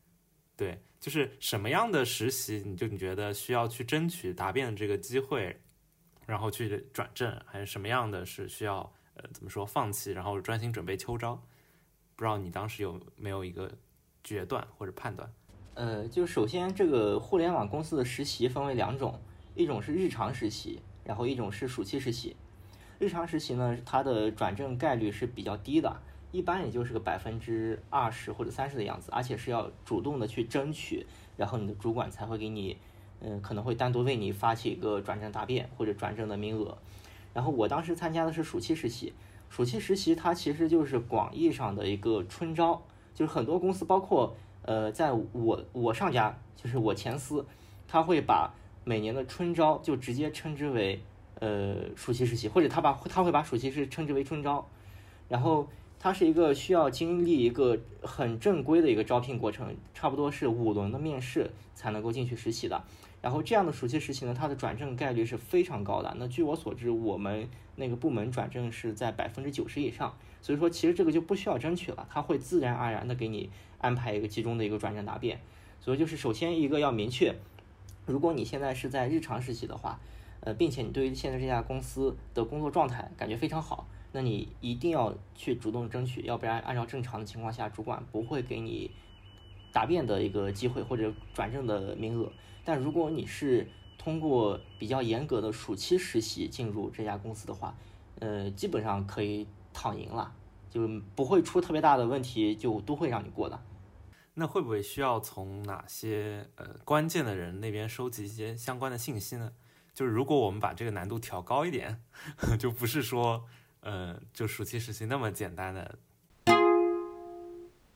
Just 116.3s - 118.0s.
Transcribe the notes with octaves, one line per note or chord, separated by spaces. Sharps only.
F4 G#4